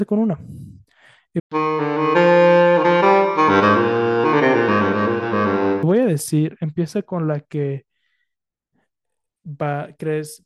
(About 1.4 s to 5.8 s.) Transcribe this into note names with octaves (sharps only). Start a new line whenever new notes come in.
D#3
D3
D#3
F3
D#3
F3
G3
D#3
G2
G#2
A#2
D#3
D3
C3
A#2
G#2
G2
G#2
A#2
A#2
G#2
G2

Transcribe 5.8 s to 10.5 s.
voy a decir, empieza con la que va, crees